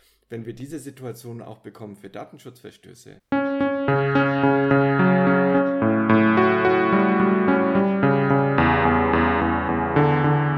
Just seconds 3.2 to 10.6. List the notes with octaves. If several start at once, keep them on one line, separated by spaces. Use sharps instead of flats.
C#4
C#4
C#3
C#4
C#3
C#3
F#3
C#4
C#4
A2
A2
F#4
F#4
G3
G3
C#4
G3
C#3
C#3
E2
E2
E2
E2
E2
D3
D3